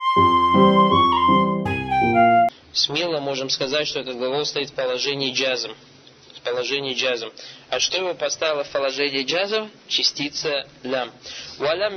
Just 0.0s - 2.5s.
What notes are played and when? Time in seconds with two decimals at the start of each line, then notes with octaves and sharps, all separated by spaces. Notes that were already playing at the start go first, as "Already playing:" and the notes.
Already playing: C6
0.16 F2
0.53 E3 G3 C4 G4
0.91 F2 C#6
1.11 A#5
1.16 C6
1.28 E3 G3 C4 G4
1.65 C2 G#5
1.89 G5
2.01 A#2 F3 A#3 E4
2.14 F5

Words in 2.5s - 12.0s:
смело можем сказать, что этот глагол стоит в положении джазм. Положении джазм. А что его поставило в положение джазм? Частица лям. Валям